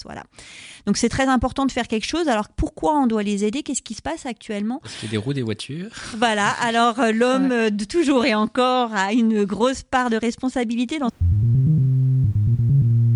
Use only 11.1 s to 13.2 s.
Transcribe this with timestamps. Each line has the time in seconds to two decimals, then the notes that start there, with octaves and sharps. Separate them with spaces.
11.21 F2
11.31 G#2
11.43 A#2
11.55 C3
11.67 D#3
11.78 C3
12.24 G#2
12.35 G#2
12.47 A#2
12.59 A#2
12.69 C#3
12.82 A#2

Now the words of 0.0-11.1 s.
Voilà. Donc, c'est très important de faire quelque chose. Alors, pourquoi on doit les aider? Qu'est-ce qui se passe actuellement? Parce qu'il y a des roues des voitures. Voilà. Alors, euh, l'homme, euh, de toujours et encore, a une grosse part de responsabilité dans